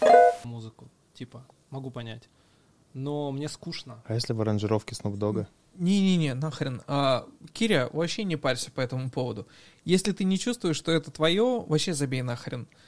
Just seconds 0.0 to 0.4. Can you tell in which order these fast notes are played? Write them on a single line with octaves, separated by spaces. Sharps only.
D#5 C#5 F5 B4